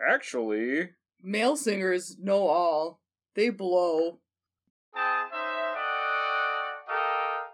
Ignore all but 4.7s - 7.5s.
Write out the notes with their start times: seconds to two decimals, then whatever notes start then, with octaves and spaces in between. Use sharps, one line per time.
4.95 C4 E4 G#4 G5 A5 D#6
5.32 C#4 D#4 C5 E5
5.75 F#4 A4 D5 D#5 F#5 G5
6.88 G4 A4 A#4 D#5 F5 G5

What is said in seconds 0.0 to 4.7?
Actually, Male singers know all. They blow.